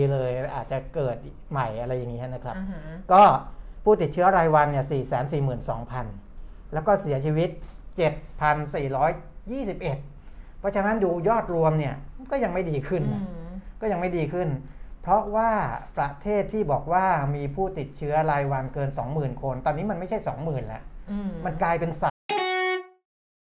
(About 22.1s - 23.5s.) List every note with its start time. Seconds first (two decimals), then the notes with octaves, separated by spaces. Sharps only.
22.31 G#4
22.38 F#4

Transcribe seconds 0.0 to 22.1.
เลยอาจจะเกิดใหม่อะไรอย่างนี้ยนะครับอ่าฮะก็ผู้ติดเชื้อรายวันเนี่ย 442,000 แล้วก็เสียชีวิต 7,421เพราะฉะนั้นดูยอดรวมเนี่ยก็ยังไม่ดีขึ้นอืนะมก็ยังไม่ดีขึ้นเพราะว่า ประเทศที่บอกว่ามีผู้ติดเชื้อรายวันเกิน 20,000 คน ตอนนี้มันไม่ใช่ 20,000แล้วอืมมันกลายเป็น